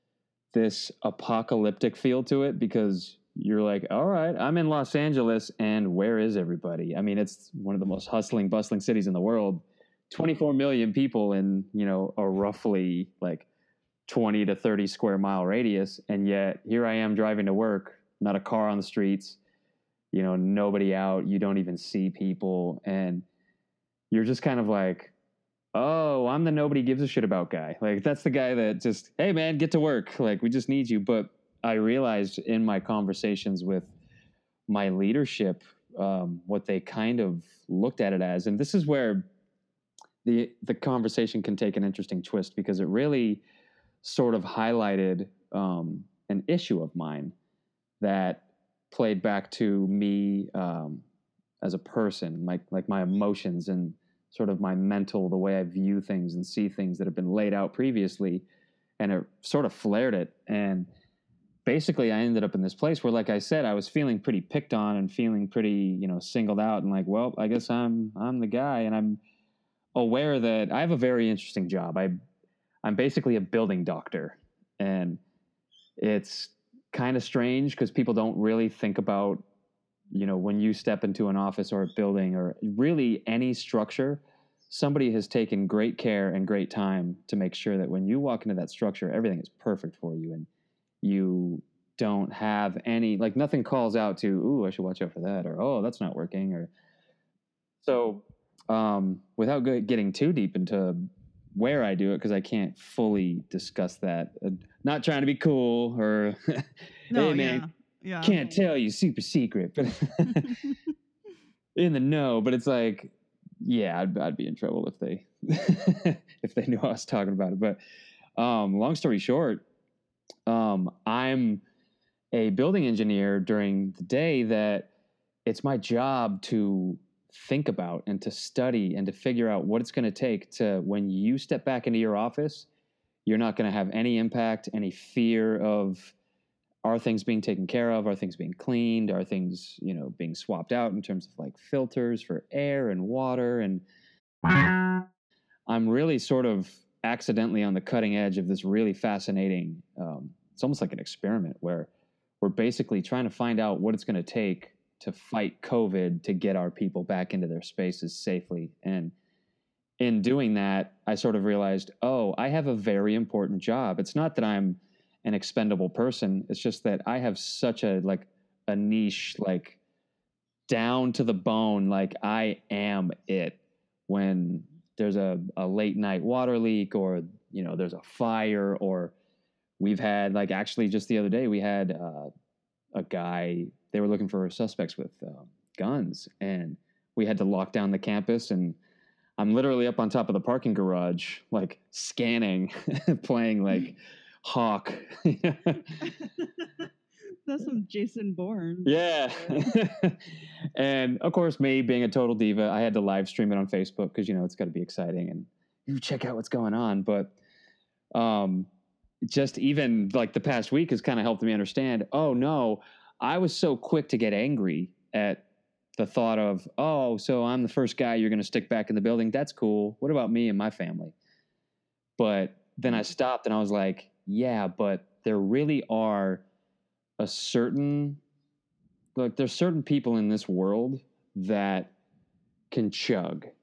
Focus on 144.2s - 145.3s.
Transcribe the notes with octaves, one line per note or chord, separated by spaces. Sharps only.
E2
F#3
C#3
F2
F#3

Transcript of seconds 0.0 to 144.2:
this apocalyptic feel to it because you're like, all right, I'm in Los Angeles, and where is everybody? I mean, it's one of the most hustling, bustling cities in the world. 24 million people in you know a roughly like 20 to 30 square mile radius, and yet here I am driving to work, not a car on the streets you know nobody out you don't even see people and you're just kind of like oh i'm the nobody gives a shit about guy. Like that's the guy that just hey man get to work. Like we just need you. But i realized in my conversations with my leadership um, what they kind of looked at it as and this is where the the conversation can take an interesting twist because it really sort of highlighted um, an issue of mine that played back to me um, as a person, like like my emotions and sort of my mental, the way I view things and see things that have been laid out previously, and it sort of flared it. And basically, I ended up in this place where, like I said, I was feeling pretty picked on and feeling pretty, you know, singled out, and like, well, I guess I'm I'm the guy, and I'm aware that I have a very interesting job. I I'm basically a building doctor, and it's kind of strange because people don't really think about you know when you step into an office or a building or really any structure somebody has taken great care and great time to make sure that when you walk into that structure everything is perfect for you and you don't have any like nothing calls out to ooh i should watch out for that or oh that's not working or so um, without getting too deep into where I do it because I can't fully discuss that. Uh, not trying to be cool or no hey man, yeah can't tell you super secret, but in the know. But it's like, yeah, I'd, I'd be in trouble if they if they knew I was talking about it. But um, long story short, um, I'm a building engineer during the day that it's my job to think about and to study and to figure out what it's going to take to when you step back into your office you're not going to have any impact any fear of are things being taken care of are things being cleaned are things you know being swapped out in terms of like filters for air and water and